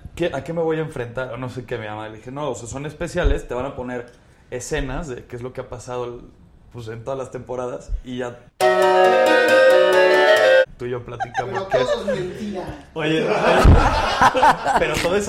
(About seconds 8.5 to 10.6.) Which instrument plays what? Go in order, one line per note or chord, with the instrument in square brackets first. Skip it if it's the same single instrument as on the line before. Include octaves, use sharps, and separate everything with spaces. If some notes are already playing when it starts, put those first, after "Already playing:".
[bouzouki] F#3 [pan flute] D#5
[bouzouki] D#4 [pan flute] D5
[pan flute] C#5
[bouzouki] A#3
[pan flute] C5
[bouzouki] D#4 [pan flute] B4
[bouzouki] D#4 [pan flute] C5
[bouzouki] F#3 [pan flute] D5
[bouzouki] A3 [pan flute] C#5
[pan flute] D5
[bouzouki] D4
[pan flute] D#5
[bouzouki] D4
[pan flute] C5